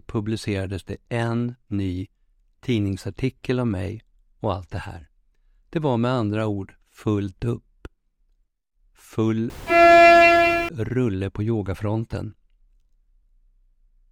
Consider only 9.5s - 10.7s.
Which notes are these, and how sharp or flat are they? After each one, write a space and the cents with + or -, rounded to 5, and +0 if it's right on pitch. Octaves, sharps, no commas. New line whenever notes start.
F4 -45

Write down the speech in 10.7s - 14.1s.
rulle på yogafronten.